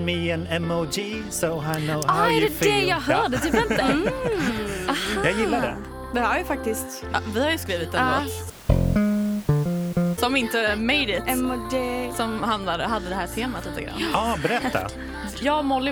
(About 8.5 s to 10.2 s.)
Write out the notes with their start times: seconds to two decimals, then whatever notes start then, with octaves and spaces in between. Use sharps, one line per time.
8.69 F1
8.96 G#3
9.49 D3
9.65 F3
9.97 F3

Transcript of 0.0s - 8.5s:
me an emoji so I know how Ah, är you det feel. det jag hörde? Typ inte. Ja, jag gillar det. Det har ju faktiskt Ja, vi har ju skrivit en Ja. låt